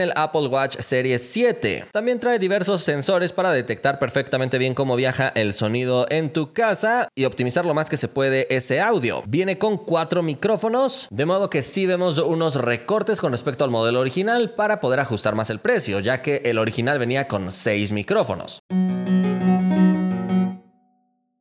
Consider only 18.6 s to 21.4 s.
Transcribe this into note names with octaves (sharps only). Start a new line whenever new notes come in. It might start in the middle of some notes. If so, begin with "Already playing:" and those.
F#3
B2
F#3
B2 G#4
F#3
F#4
F#3
D#4
F#3
F#3
A#2
F#3